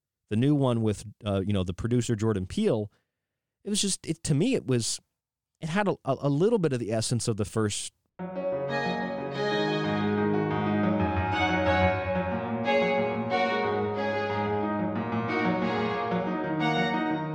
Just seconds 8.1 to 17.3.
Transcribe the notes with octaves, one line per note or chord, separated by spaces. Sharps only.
F#3
C#4
C#3
A#3 D#5 G#5
F#3
C#4
C#3
G#3 D#5 G#5
D#3
F#4
G#2
G#3
D#3
F#4
G#2
D#4
F#3
F#2
F#2
D#4 C#5 F#5
F#3
F#2 C#5 F#5
F#2
C#4
F#3
A#2
A#2
C#4 G#4 C#5
F#3
A#2
A#2
C#4 F#4 A#4
G#3
G#2
G#2
C#4 G#4
G#3
G#2
G#2
D#4
F#3
A#2
A#2
D#4 F#4 A#4
F#3
A#2 G#4 C#5
A#2
A#3
F#3
D#4
D#3
A#3 F#5 A#5
F#3
D#4
D#3